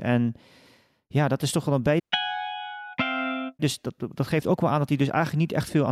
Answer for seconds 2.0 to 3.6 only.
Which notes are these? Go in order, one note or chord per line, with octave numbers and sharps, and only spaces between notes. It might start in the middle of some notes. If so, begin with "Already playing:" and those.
F#5 G#5
C4 E5 F5 G5